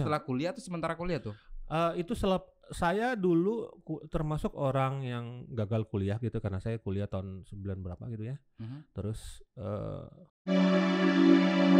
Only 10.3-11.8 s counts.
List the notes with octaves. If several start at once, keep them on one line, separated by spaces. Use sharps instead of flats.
F#3 C#4 E4 D5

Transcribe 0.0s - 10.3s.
setelah kuliah atau sementara kuliah tuh? Eh, itu selap saya dulu termasuk orang yang gagal kuliah gitu karena saya kuliah tahun 9 berapa gitu ya. Mhm. Terus eh,